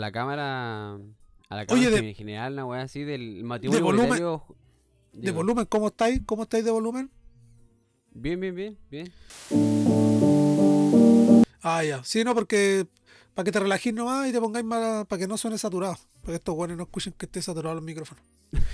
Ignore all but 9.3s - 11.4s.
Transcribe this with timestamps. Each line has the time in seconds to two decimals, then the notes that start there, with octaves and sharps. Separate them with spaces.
9.51 A2 A3 D4
9.86 A2 A3 D4
10.21 D3 G3 D4
10.57 D3 G3 D4
10.92 A#2 G3 A#3 D#4
11.28 A#2 G3 A#3 D#4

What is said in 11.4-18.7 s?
Ah, ya. Sí, no, porque para que te relajes nomás y te pongáis más, para que no suene saturado. Para que estos buenos no escuchen que esté saturado el micrófono.